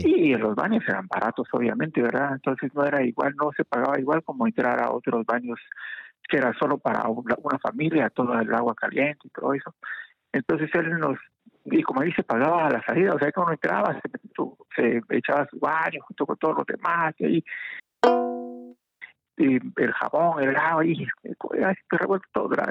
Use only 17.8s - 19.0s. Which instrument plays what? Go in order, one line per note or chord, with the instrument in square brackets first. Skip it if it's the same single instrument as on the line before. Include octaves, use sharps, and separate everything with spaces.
[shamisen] B3 F4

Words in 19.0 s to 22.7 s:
y el jabón, el agua, y que revuelto todo,